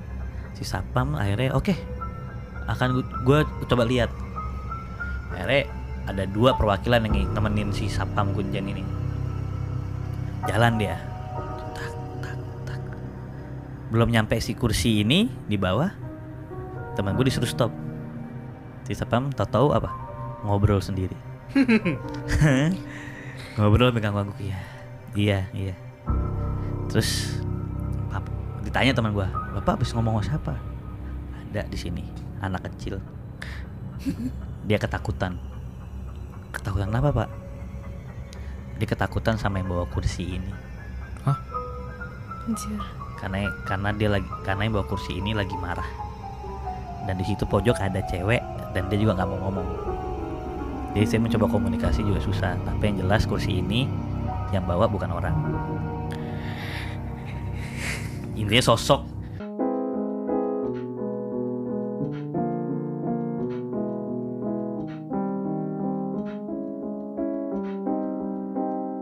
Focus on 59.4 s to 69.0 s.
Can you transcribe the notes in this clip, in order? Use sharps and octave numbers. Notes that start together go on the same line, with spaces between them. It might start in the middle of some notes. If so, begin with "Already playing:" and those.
Already playing: G#3
C4 E4 G#4 B4
G#3
C4 E4 G#4 B4
B2
G#3 B3
B2
G#3 B3
D3
F3 A#3
D3
F3 A#3
B2
G#3 B3 E4
B2
G#3 B3 E4
D#3
G3 C4
D#3
G3 C4
G#3
C#4 E4
G#3
C#4 E4
G3
C4 D#4 G4
G3
C4 D#4 G4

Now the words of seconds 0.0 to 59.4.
Si sapam akhirnya oke akan gue coba lihat akhirnya ada dua perwakilan yang nemenin si sapam kunjen ini. Jalan dia. Tak tak tak. Belum nyampe si kursi ini di bawah teman gue disuruh stop. Si sapam tau tahu apa? Ngobrol sendiri. Ngobrol pegang bangku iya. Iya iya. Terus pap- ditanya teman gua bapak habis ngomong sama siapa? Ada di sini anak kecil dia ketakutan. Ketakutan apa pak? Dia ketakutan sama yang bawa kursi ini. Anjir. karena karena dia lagi karena yang bawa kursi ini lagi marah. Dan di situ pojok ada cewek dan dia juga nggak mau ngomong. Jadi saya mencoba komunikasi juga susah. Tapi yang jelas kursi ini yang bawa bukan orang. Intinya sosok